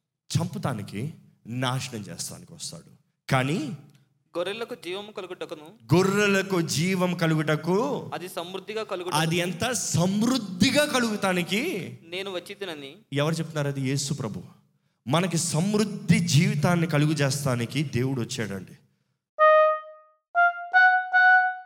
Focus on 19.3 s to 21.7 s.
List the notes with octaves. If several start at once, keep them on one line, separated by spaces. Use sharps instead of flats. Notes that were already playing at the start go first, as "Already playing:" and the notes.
D#5
F5
F#5
F#5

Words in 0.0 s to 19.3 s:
చంపుతానికి నాశనం చేస్తానికి వస్తాడు. కానీ గొర్రెలకు జీవము కలుగుటకును గొర్రెలకు జీవం కలుగుటకు అది సమృద్ధిగా కలుగుట అది ఎంత సమృద్ధిగా కలుగుతానికి నేను వచ్చి తినని ఎవరు చెప్తున్నారు? అది యేసు ప్రభు. మనకి సమృద్ధి జీవితాన్ని కలుగు చేస్తానికి దేవుడు వచ్చాడండి.